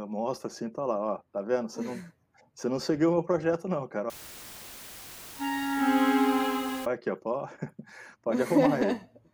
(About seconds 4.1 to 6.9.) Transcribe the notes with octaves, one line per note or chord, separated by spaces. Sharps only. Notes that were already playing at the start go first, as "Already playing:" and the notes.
C#4 A#5
C4 G#4